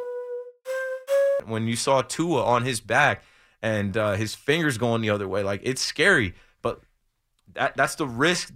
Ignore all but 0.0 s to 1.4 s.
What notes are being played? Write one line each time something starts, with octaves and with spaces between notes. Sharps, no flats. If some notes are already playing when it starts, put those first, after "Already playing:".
Already playing: B4
C5
C#5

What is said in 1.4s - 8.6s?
when you saw Tua on his back and uh, his fingers going the other way, like it's scary. But that that's the risk